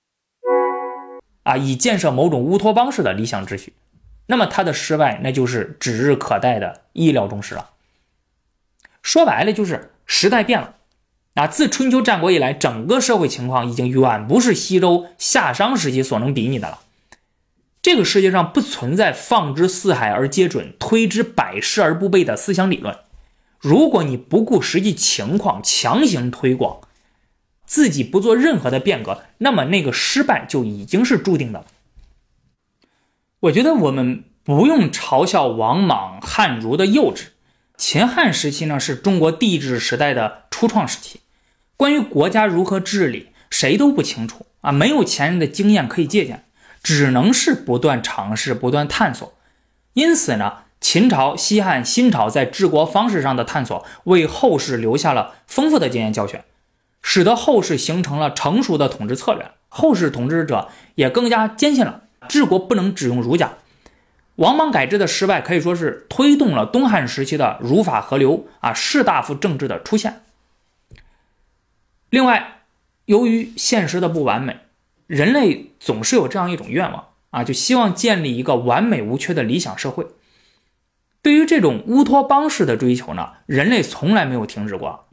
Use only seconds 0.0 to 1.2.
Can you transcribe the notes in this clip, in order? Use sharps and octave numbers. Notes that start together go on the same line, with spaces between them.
C#4 F#4 B4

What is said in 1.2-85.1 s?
啊，以建设某种乌托邦式的理想秩序，那么他的失败，那就是指日可待的意料中事了。说白了，就是时代变了，啊，自春秋战国以来，整个社会情况已经远不是西周夏商时期所能比拟的了。这个世界上不存在放之四海而皆准，推之百世而不悖的思想理论。如果你不顾实际情况强行推广，自己不做任何的变革，那么那个失败就已经是注定的了。我觉得我们不用嘲笑王莽、汉儒的幼稚。秦汉时期呢，是中国帝制时代的初创时期，关于国家如何治理，谁都不清楚啊，没有前人的经验可以借鉴，只能是不断尝试、不断探索。因此呢，秦朝、西汉、新朝在治国方式上的探索，为后世留下了丰富的经验教训。使得后世形成了成熟的统治策略，后世统治者也更加坚信了治国不能只用儒家。王莽改制的失败可以说是推动了东汉时期的儒法合流啊士大夫政治的出现。另外，由于现实的不完美，人类总是有这样一种愿望啊，就希望建立一个完美无缺的理想社会。对于这种乌托邦式的追求呢，人类从来没有停止过。